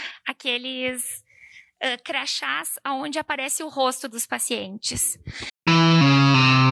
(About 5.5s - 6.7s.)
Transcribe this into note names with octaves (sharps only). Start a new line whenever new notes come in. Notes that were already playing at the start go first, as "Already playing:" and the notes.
E3
C#3
C3